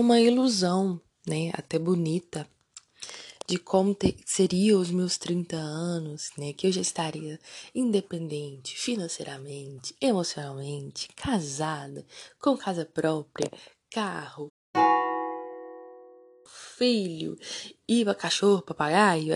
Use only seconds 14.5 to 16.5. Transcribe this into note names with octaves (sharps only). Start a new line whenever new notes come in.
E4 F#4 B4 F5 G#5 C6